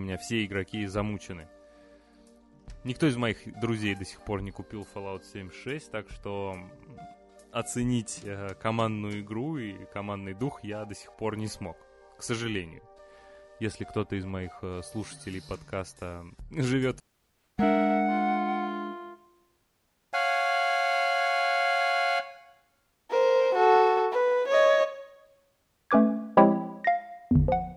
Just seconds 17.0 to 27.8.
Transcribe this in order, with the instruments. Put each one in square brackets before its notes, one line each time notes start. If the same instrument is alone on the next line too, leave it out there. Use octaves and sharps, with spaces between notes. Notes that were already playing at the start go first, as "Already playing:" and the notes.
[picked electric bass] G#3 D4 [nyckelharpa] A#4 E5 [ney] F#5
[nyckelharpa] F4
[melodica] C#5 F5 F#5 G#5
[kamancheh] A#4 C5
F#4 A4
B4
C#5 D#5
[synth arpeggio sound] A3 C#4 B4 D6 G#6
F3 G#3 C4 E4 G4 C#5
F5 A#6
G1 E2
F3 F#5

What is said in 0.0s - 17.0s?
у меня все игроки замучены. Никто из моих друзей до сих пор не купил Fallout 76, так что оценить э, командную игру и командный дух я до сих пор не смог, к сожалению. Если кто-то из моих э, слушателей подкаста живет